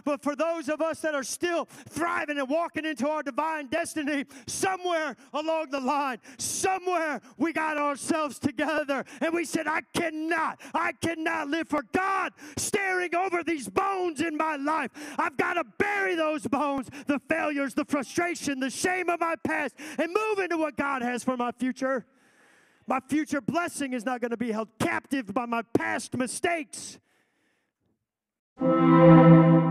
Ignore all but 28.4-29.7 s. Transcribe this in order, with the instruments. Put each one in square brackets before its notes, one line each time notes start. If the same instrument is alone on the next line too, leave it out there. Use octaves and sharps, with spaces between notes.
[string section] E3 C4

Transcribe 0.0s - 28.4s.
But for those of us that are still thriving and walking into our divine destiny, somewhere along the line, somewhere we got ourselves together and we said, I cannot, I cannot live for God staring over these bones in my life. I've got to bury those bones, the failures, the frustration, the shame of my past, and move into what God has for my future. My future blessing is not going to be held captive by my past mistakes.